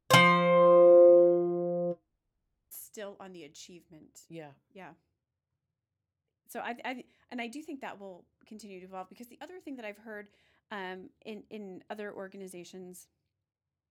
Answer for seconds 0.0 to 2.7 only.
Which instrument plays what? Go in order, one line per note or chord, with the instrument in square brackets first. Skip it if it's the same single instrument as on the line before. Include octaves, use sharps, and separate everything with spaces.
[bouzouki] F3 C5